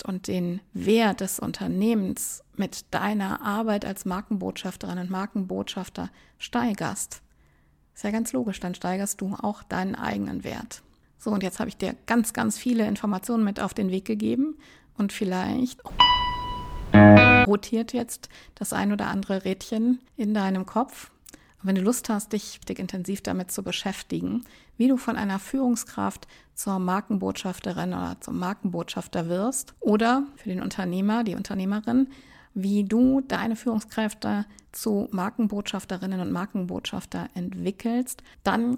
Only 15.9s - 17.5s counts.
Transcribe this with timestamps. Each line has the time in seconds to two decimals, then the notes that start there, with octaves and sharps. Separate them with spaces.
16.00 B5
16.94 G#2
17.17 B3